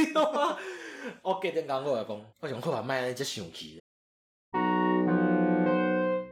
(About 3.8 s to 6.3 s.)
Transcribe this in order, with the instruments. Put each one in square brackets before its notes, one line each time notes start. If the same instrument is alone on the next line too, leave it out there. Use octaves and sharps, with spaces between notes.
[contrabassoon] B1 [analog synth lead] F#4 [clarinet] A#5
[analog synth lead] F3 [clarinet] F#5
[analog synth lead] C5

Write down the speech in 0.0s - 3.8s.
哦！我 隔天讲我来讲，我想看下卖只生气。